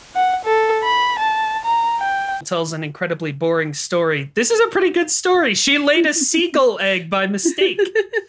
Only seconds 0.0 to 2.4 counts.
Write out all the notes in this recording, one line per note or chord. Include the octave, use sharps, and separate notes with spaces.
F#5
A4
B5
A5
A#5
G5